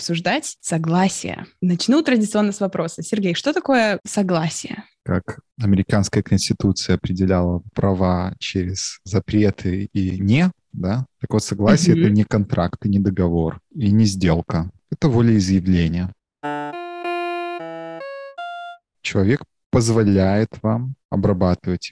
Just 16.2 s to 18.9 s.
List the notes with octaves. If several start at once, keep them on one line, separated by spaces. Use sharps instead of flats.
D3
F4
F4
E3
C#5
F5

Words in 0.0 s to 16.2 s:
обсуждать согласие. Начну традиционно с вопроса. Сергей, что такое согласие? Как американская конституция определяла права через запреты и не, да? Так вот, согласие mm-hmm. это не контракт, и не договор, и не сделка. Это волеизъявление.